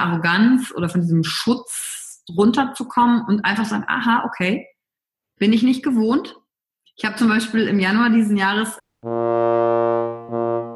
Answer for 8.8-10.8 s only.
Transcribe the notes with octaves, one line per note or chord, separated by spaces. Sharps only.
A#2
A#2